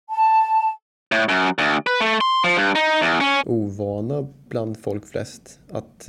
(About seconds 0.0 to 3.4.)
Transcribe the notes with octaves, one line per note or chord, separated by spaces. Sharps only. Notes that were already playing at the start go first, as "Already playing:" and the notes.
A5
A2
F#2
D2
B4
A3
C6
F3
G2
D#4
E2
C#4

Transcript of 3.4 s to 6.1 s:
ovana bland folk flest att